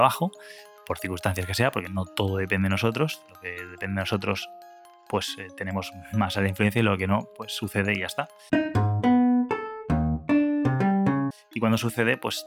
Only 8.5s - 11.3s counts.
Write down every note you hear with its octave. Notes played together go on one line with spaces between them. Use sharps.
D#4
G#2
B3
A4
D#2
D4
C3
G3
C#3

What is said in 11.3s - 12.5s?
Y cuando sucede, pues